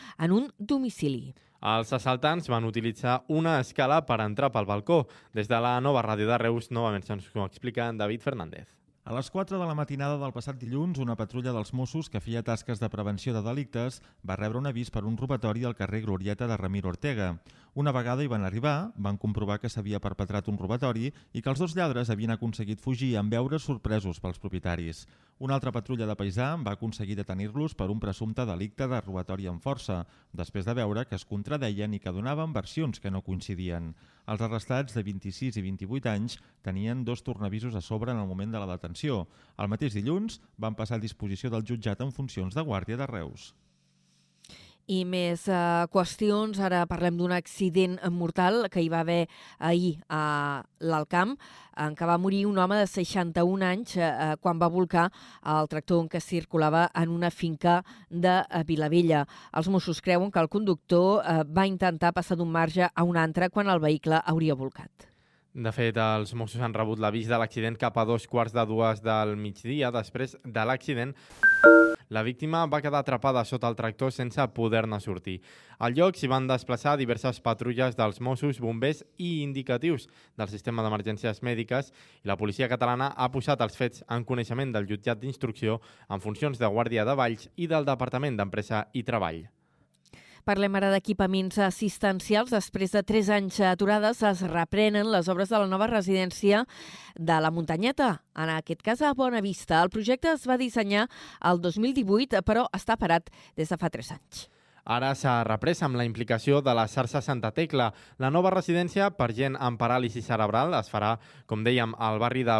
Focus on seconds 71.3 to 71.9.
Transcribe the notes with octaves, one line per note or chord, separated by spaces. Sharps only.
G6
E4 A#4 D5 F6